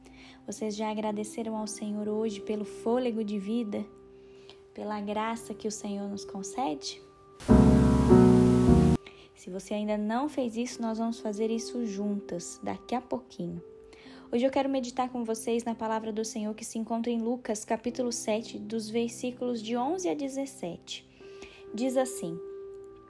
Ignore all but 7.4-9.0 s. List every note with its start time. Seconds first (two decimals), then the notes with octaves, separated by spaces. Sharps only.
7.48 C#2 B2 F#3 A3
8.08 B2 F#3 A3
8.67 D#2 D#3 F#3 A#3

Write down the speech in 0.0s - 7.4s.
Vocês já agradeceram ao Senhor hoje pelo fôlego de vida? Pela graça que o Senhor nos concede?